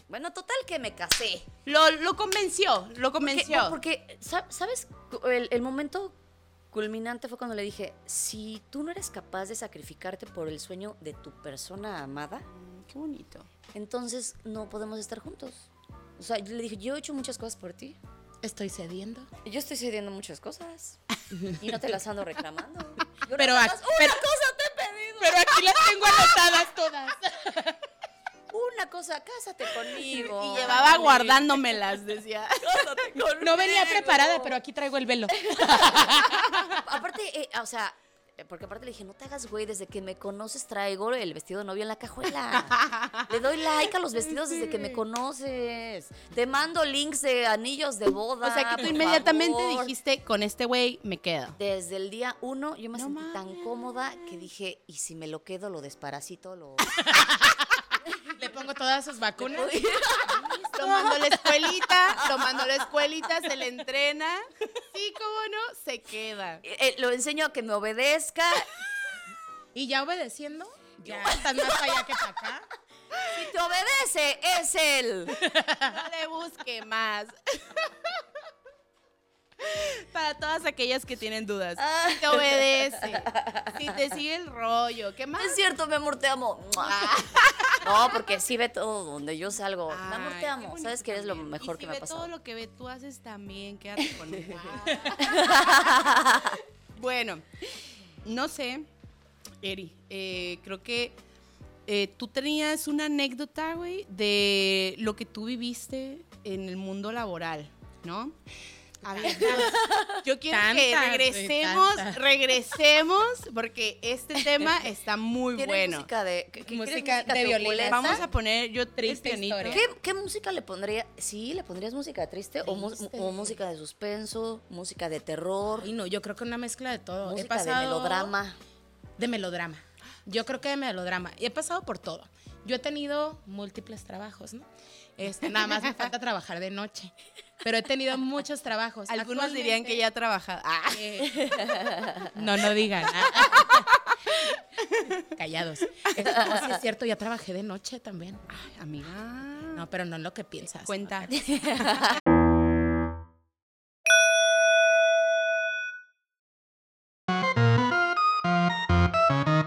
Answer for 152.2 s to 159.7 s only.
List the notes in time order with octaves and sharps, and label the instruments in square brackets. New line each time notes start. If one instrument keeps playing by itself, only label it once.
[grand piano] E2
[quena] E5 [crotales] F#6 D#7
[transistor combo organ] F#3
C5
A#2
B3
F4
D#6
F3
A#5
F2
E5
C#3
D#3